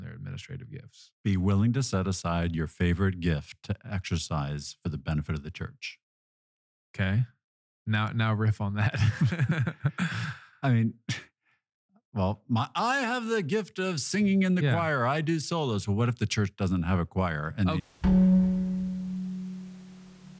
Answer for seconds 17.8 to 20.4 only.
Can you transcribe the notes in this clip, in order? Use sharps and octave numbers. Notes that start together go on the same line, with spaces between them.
D3 F#3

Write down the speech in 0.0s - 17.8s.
their administrative gifts? Be willing to set aside your favorite gift to exercise for the benefit of the church. Okay, now now riff on that. I mean, well, my I have the gift of singing in the Yeah. choir. I do solos. Well, what if the church doesn't have a choir and Okay.